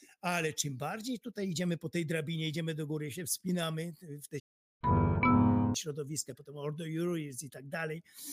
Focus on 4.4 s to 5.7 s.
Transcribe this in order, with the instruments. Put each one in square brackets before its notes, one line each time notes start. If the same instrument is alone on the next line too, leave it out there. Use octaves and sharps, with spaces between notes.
[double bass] G1 E2 [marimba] B5
[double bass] F1 G#2 [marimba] B3 E6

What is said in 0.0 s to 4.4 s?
ale czym bardziej tutaj idziemy po tej drabinie, idziemy do góry, się wspinamy w te